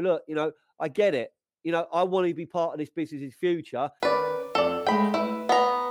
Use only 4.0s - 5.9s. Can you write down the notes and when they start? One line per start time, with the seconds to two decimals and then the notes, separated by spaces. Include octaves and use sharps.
4.03 D#3 C#4 A#4 B4 D5
4.55 F2 A4 D5
4.87 G#3 A3 G#4 G5 B5
5.14 E4 B4
5.49 B3 A#5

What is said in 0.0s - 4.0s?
Look, you know, I get it. You know, I want to be part of this business's future.